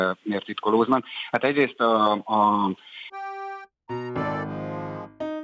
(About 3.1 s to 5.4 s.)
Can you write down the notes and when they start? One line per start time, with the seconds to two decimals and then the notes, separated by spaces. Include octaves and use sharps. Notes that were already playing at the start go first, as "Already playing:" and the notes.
3.12 G4 G5
3.89 B2 A#5
4.16 G#1 A#2 A4 D5
4.46 F3 G#3
5.20 D#4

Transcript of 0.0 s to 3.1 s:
miért titkolóznak. Hát egyrészt a, a